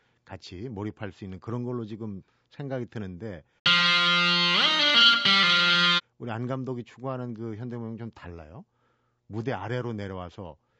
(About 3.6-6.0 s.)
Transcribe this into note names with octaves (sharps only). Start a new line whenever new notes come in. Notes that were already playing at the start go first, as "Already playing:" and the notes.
F3
D#4
D4
A#3
G3
F3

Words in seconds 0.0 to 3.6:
같이 몰입할 수 있는 그런 걸로 지금 생각이 드는데